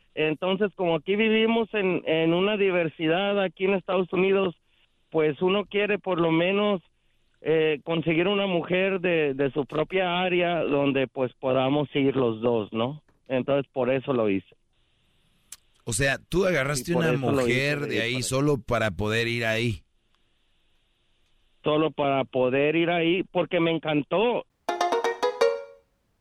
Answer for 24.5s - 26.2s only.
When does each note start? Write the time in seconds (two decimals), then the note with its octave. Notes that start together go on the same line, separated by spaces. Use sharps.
24.69 F4 G#4
24.81 F4 G#4
24.92 F#4 A#4
25.04 F#4 A#4
25.23 G#4 B4
25.41 A#4 C#5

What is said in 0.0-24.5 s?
Entonces, como aquí vivimos en, en una diversidad aquí en Estados Unidos, pues uno quiere por lo menos eh, conseguir una mujer de, de su propia área donde pues podamos ir los dos, ¿no? Entonces, por eso lo hice. O sea, tú agarraste una mujer hice, de ahí solo para poder ir ahí. Solo para poder ir ahí porque me encantó.